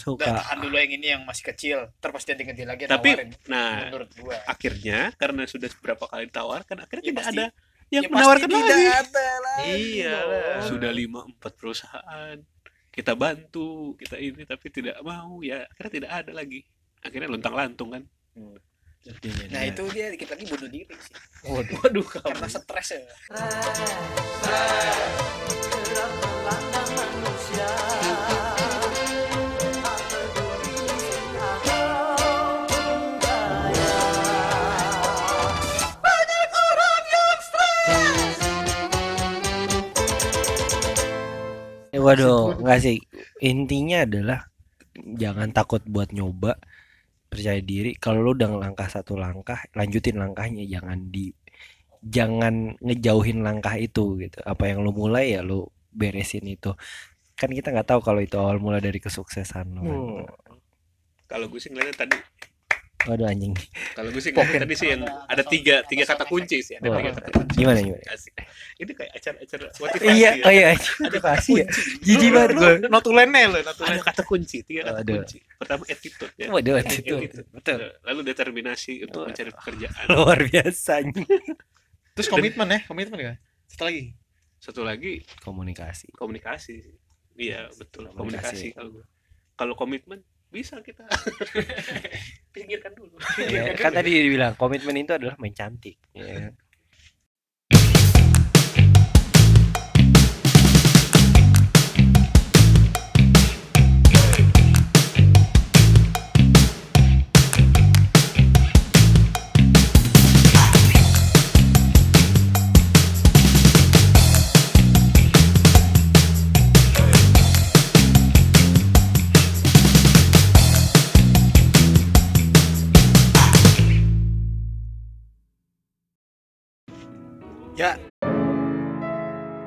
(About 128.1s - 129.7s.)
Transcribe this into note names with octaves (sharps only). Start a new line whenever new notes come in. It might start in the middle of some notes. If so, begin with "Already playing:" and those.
F#2 C#3 E3 A3 D5
E5